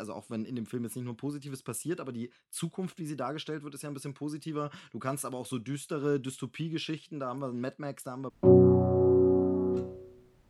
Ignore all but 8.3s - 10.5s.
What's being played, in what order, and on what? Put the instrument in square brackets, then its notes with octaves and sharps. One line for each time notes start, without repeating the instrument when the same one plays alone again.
[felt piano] F#2 B2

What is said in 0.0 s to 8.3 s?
Also auch wenn in dem Film jetzt nicht nur Positives passiert, aber die Zukunft, wie sie dargestellt wird, ist ja ein bisschen positiver. Du kannst aber auch so düstere Dystopie-Geschichten, da haben wir Mad Max, da haben wir